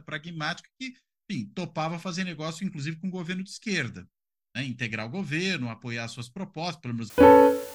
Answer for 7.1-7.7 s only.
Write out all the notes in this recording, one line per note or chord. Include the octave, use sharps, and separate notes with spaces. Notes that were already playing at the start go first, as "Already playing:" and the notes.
C#4 A4 B4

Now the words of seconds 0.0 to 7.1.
pragmática que, enfim, topava fazer negócio, inclusive, com o governo de esquerda né, integrar o governo, apoiar suas propostas, pelo menos